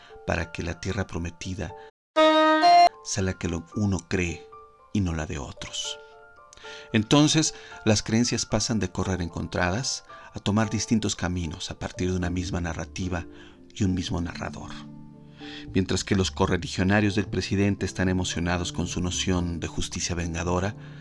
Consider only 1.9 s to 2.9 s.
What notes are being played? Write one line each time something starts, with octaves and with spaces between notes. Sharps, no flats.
D#4
F4